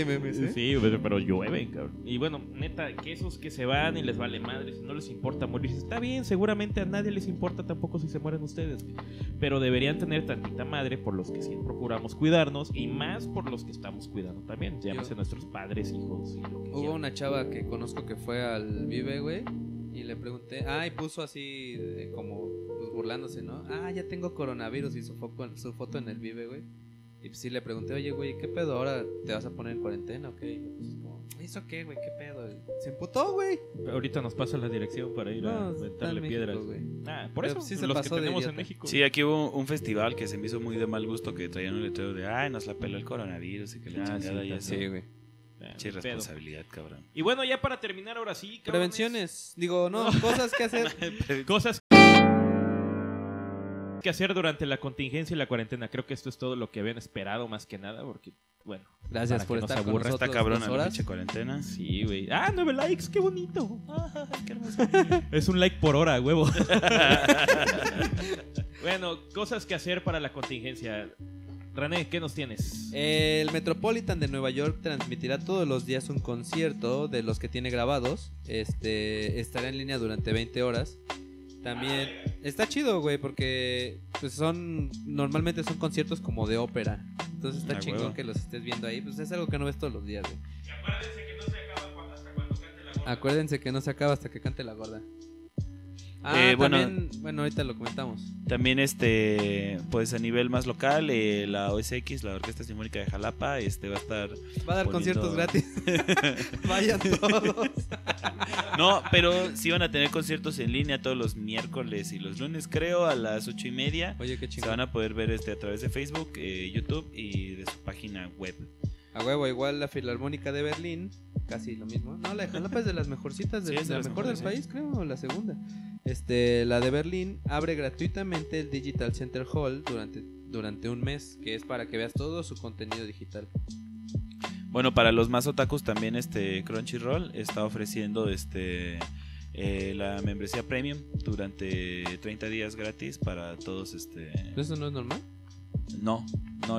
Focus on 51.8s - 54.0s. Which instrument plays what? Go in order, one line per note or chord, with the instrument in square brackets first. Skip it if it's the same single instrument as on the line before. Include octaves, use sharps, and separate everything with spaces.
[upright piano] G2 E3 A3 C#4 [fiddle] G4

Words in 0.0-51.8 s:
hay memes, ¿eh? Sí, pero, pero llueven, cabrón. Y bueno, neta, que esos que se van y les vale madre, si no les importa morir, está bien, seguramente a nadie les importa tampoco si se mueren ustedes. güey. Pero deberían tener tantita madre por los que sí procuramos cuidarnos y más por los que estamos cuidando también. Llámese nuestros padres, hijos y lo que Hubo quieran. una chava que conozco que fue al Vive, güey, y le pregunté, ah, y puso así de como pues, burlándose, ¿no? Ah, ya tengo coronavirus y su foto, su foto en el Vive, güey. Y pues sí le pregunté, oye, güey, ¿qué pedo? ¿Ahora te vas a poner en cuarentena o qué? Y pues como, ¿eso qué, güey? ¿Qué pedo? Se emputó, güey. Ahorita nos pasa la dirección para ir a No, está meterle México, piedras. güey. Ah, por Pero eso, sí se los pasó que de tenemos en idiota. México. Sí, aquí hubo un festival que se me hizo muy de mal gusto que traían un letrero de ay, nos la peló el coronavirus y que la Ah, chingada sí, y eso. Sí, güey. Ah, Che, responsabilidad, cabrón. Y bueno, ya para terminar ahora sí, cabrones, Prevenciones, digo, no, cosas que hacer. Cosas